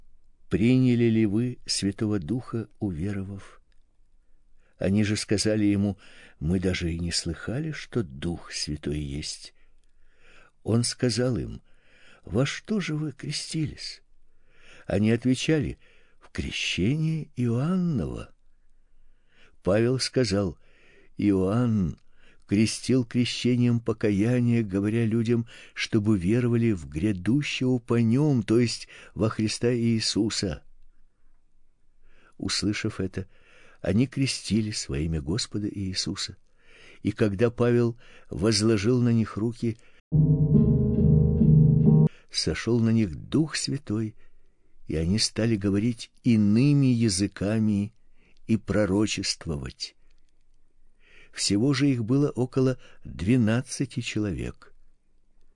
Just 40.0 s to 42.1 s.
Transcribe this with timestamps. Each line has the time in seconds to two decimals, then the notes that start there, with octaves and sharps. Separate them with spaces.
40.12 G1 F2 D#3
40.54 F1 D#2 D#3 G#3
40.97 F1 D#2 D#3 G#3
41.40 F1 D#2 D#3 G#3
41.85 D#3 G#3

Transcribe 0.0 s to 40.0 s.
"Приняли ли вы Святого Духа, уверовав?" Они же сказали ему: "Мы даже и не слыхали, что Дух Святой есть". Он сказал им: "Во что же вы крестились?" Они отвечали: крещение Иоаннова. Павел сказал: Иоанн крестил крещением покаяния, говоря людям, чтобы веровали в грядущего по нем, то есть во Христа Иисуса. Услышав это, они крестили своими Господа Иисуса. И когда Павел возложил на них руки,